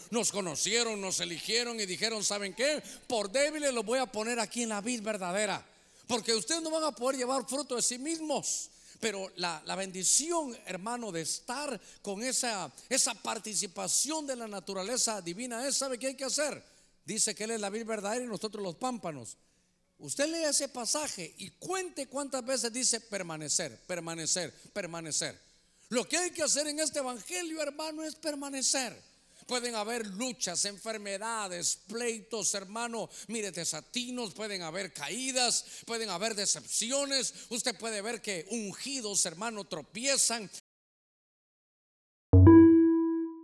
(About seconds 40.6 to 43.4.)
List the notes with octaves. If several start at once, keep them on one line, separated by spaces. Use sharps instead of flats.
F#2
E4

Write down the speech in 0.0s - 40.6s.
Nos conocieron, nos eligieron y dijeron, ¿saben qué? Por débiles los voy a poner aquí en la vid verdadera. Porque ustedes no van a poder llevar fruto de sí mismos. Pero la, la, bendición, hermano, de estar con esa, esa participación de la naturaleza divina es, ¿sabe qué hay que hacer? Dice que Él es la vid verdadera y nosotros los pámpanos. Usted lee ese pasaje y cuente cuántas veces dice permanecer, permanecer, permanecer. Lo que hay que hacer en este evangelio, hermano, es permanecer. Pueden haber luchas, enfermedades, pleitos, hermano. Mire, desatinos, pueden haber caídas, pueden haber decepciones. Usted puede ver que ungidos, hermano, tropiezan.